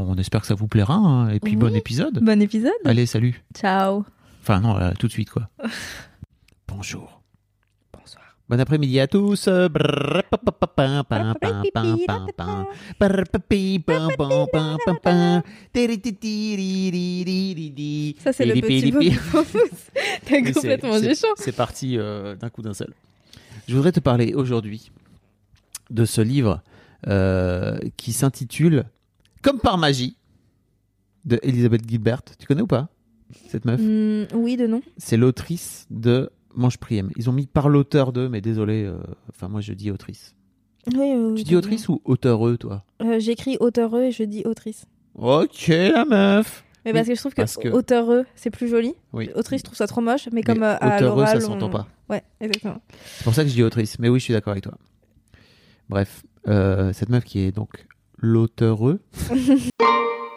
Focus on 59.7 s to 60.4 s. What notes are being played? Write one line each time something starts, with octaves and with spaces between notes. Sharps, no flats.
A#4 D5 A#5 C6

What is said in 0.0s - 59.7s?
on espère que ça vous plaira. hein. Et puis Oui. bon épisode. Bon épisode. Allez, salut. Ciao. Enfin non, là, tout de suite quoi. Bonjour. Bon après-midi à tous. Ça, c'est le petit C'est parti euh, d'un coup d'un seul. Je voudrais te parler aujourd'hui de ce livre euh, qui s'intitule Comme par magie de Elisabeth Gilbert. Tu connais ou pas cette meuf? Oui, de nom. C'est l'autrice de Mange Priem. Ils ont mis par l'auteur de, mais désolé, euh, enfin moi je dis autrice. Oui, tu dis autrice ou auteureux toi. Euh, J'écris auteureux et je dis autrice. Ok la meuf Mais parce que je trouve que, auteureux, c'est plus joli. Oui. Autrice, je trouve ça trop moche. Mais comme euh, à auteureux, ça l'oral, s'entend on- pas. Ouais, exactement. C'est pour ça que je dis autrice. Mais oui, je suis d'accord avec toi. Bref, euh, cette meuf qui est donc l'auteureux,